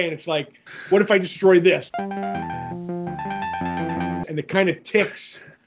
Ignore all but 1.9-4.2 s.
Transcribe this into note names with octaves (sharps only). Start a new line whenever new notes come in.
F5
G3 G5
G5
G3
F5
E2 G5
A5
B2 G5
F3
F3
D2 G5
A5
G3
G5
F2 A5
G5
F2 A5
E3 G5
A5
F2 G5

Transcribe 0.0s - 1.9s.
and it's like, what if I destroy this?